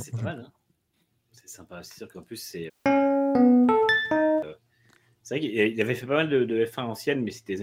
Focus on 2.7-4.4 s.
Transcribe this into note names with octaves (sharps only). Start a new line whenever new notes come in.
C#4
B3
A4
A6
D#4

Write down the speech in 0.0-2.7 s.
c'est pas mal. hein. C'est sympa. C'est sûr qu'en plus, c'est.